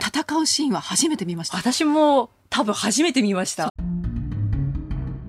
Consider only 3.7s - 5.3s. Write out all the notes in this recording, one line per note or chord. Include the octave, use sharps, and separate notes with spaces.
F3
A#1
D3
G#2
C#3
D#3
C2
F#3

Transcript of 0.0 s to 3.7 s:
戦うシーンは初めて見ました。私も多分初めて見ました。